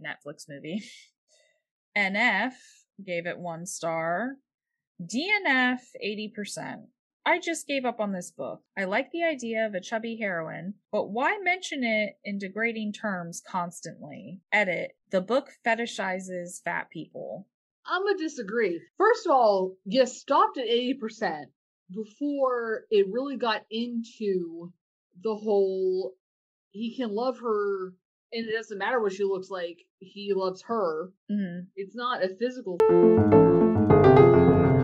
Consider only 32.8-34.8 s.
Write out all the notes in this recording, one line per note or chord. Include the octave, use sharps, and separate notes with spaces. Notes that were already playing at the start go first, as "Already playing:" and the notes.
Already playing: A4
F3
A3
G#2
A1 A4
F3
A3
G#2
G1 G#4
C3 G4
F3 G#4
F2
G1
C3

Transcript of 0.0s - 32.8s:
Netflix movie. NF gave it one star. DNF 80%. I just gave up on this book. I like the idea of a chubby heroine, but why mention it in degrading terms constantly? Edit. The book fetishizes fat people. I'm gonna disagree. First of all, you stopped at 80% before it really got into the whole he can love her and it doesn't matter what she looks like, he loves her. Mhm. It's not a physical